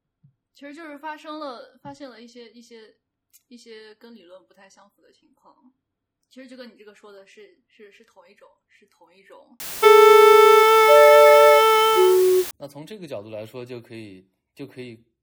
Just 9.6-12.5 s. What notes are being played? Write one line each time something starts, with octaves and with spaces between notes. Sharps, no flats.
G#4 A4
D5
F#4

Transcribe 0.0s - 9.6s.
其实就是发生了，发现了一些一些一些跟理论不太相符的情况。其实就跟你这个说的是是是同一种，是同一种。